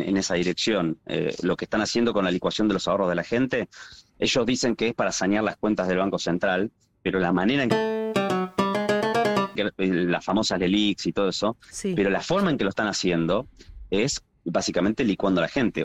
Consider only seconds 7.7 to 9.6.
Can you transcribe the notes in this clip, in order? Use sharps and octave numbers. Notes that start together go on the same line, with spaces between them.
A3
G3
F#3
G3
G#3
G#3
A3
A#3
G#3
G3